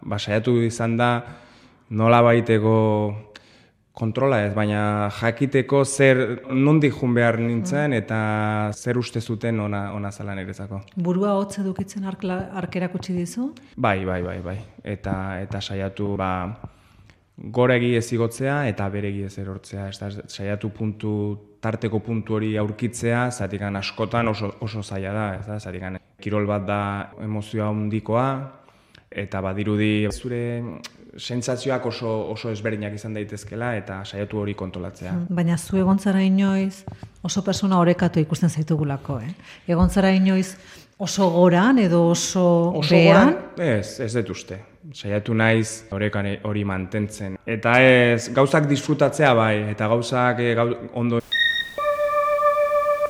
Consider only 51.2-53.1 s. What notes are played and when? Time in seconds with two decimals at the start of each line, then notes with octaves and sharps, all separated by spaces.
51.32 A#6
51.78 D5